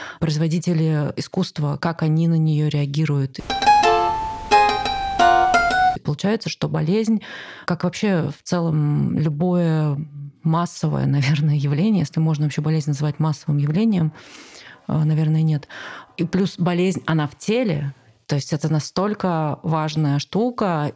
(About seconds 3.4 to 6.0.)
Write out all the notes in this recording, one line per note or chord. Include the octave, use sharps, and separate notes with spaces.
G5
G5
G#5
F4 A4 D5 A5
G#4 C5 D#5 G#5
G5
G5
F4 A#4 D5 F#5
F5
F#5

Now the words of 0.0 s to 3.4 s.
производители искусства, как они на нее реагируют.